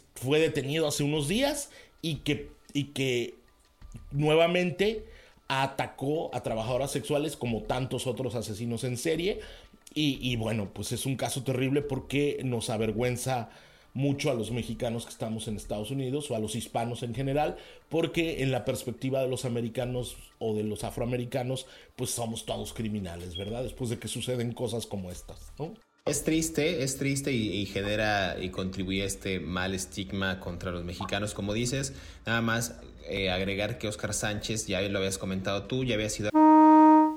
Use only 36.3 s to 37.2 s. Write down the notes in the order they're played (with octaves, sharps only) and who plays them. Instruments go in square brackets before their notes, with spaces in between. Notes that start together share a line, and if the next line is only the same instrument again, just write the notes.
[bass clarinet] D#4